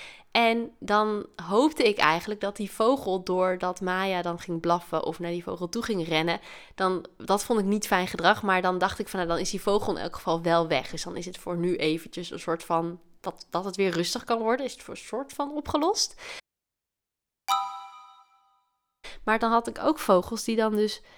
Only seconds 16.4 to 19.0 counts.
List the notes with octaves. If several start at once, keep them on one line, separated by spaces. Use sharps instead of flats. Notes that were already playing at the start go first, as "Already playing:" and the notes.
G5 B5 D#6 E6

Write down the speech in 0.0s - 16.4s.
En dan hoopte ik eigenlijk dat die vogel, doordat Maya dan ging blaffen of naar die vogel toe ging rennen, dan, dat vond ik niet fijn gedrag. Maar dan dacht ik van, nou, dan is die vogel in elk geval wel weg. Dus dan is het voor nu eventjes een soort van, dat, dat het weer rustig kan worden, is het voor een soort van opgelost.